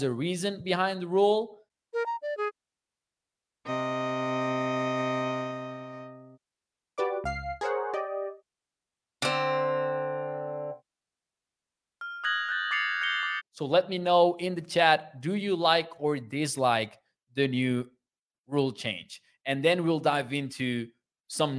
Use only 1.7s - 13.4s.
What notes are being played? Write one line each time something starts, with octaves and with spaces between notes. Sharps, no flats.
A#4
A#5
D5
G#4
C3 D#5
F#4 G4 B4 D5 D6
C#2 F5 C7
G#4 A#4 C5 C#5 F#5
G4 D5 D#5
D3 C4
F6
D#6 F6 F#6 G#6 A#6 F#7
F#6 G6 A6
D6 A6 C7 C#7 F7
G6 A#6 C#7 G7
D6